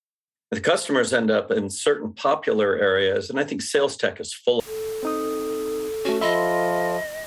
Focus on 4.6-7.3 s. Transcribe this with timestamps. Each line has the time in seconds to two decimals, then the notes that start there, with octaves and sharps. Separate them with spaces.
4.67 A4
5.03 C4 D#4 D#6
6.05 A3 C#4 F#4
6.21 F3 F4 D#5 E5 B5 C6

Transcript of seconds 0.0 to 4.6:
The customers end up in certain popular areas, and I think sales tech is full